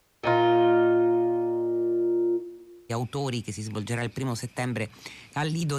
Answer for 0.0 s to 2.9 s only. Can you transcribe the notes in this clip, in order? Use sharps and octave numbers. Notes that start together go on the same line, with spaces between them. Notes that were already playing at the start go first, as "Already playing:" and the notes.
A#2 D#4 F4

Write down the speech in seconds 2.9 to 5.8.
autori che si svolgerà il primo settembre al Lido